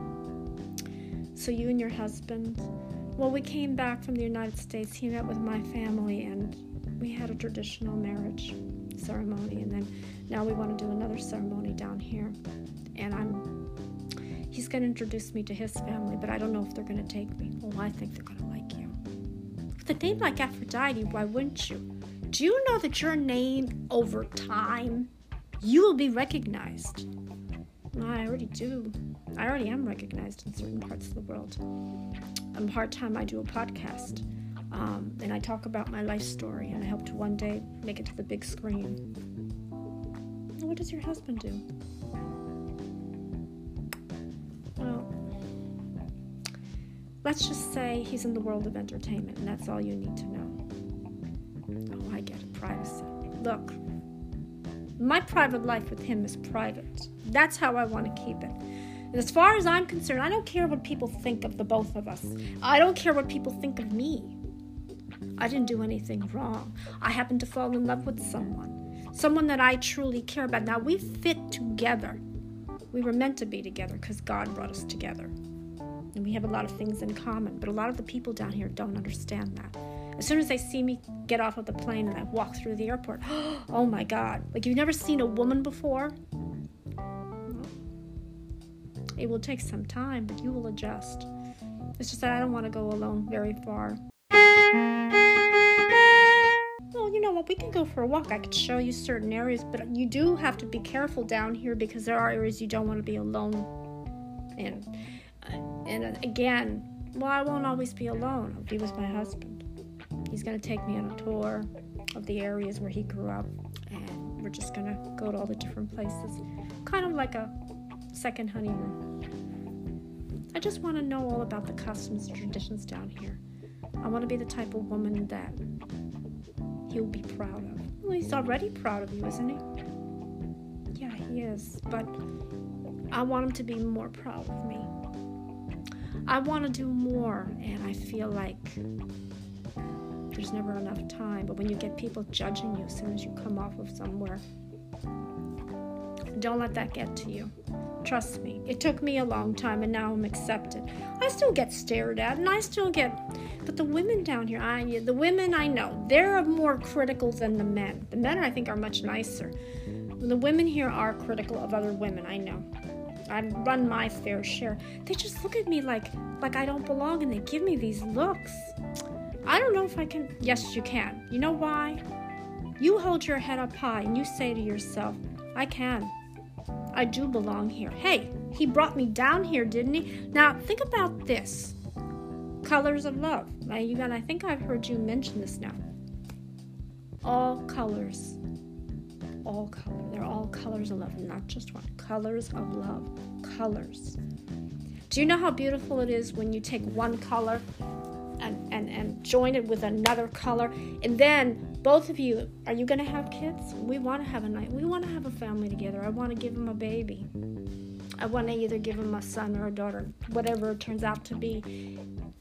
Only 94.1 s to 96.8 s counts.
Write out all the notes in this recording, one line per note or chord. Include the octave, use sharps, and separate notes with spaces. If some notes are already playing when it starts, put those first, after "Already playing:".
G#4
A#3
G#4
G#4
A#4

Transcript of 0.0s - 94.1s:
So you and your husband, well, we came back from the United States. He met with my family and we had a traditional marriage ceremony, and then now we want to do another ceremony down here. And I'm, he's going to introduce me to his family, but I don't know if they're going to take me. Well, I think they're going to like you. With a name like Aphrodite, why wouldn't you? Do you know that your name over time, you will be recognized? I already do. I already am recognized in certain parts of the world. And part time, I do a podcast um, and I talk about my life story, and I hope to one day make it to the big screen. What does your husband do? Well, let's just say he's in the world of entertainment, and that's all you need to know. Oh, I get it. Privacy. Look, my private life with him is private. That's how I want to keep it. And as far as I'm concerned, I don't care what people think of the both of us. I don't care what people think of me. I didn't do anything wrong. I happened to fall in love with someone, someone that I truly care about. Now we fit together. We were meant to be together because God brought us together. And we have a lot of things in common, but a lot of the people down here don't understand that. As soon as they see me get off of the plane and I walk through the airport, oh my God. Like you've never seen a woman before? It will take some time, but you will adjust. It's just that I don't want to go alone very far.